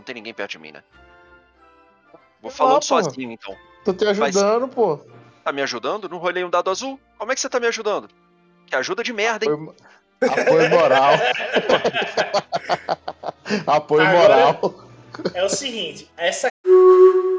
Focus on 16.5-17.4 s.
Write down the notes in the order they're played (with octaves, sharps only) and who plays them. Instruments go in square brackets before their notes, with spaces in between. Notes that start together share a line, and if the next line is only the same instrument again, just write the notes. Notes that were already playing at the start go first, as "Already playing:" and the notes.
[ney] F#4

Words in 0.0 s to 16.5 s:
não tem ninguém perto de mim, né? Vou falando pô. sozinho então. Tô te ajudando, pô. Tá me ajudando? Não rolei um dado azul? Como é que você tá me ajudando? Que ajuda de merda, hein? Apoio, apoio moral. apoio Agora- moral. É o seguinte, essa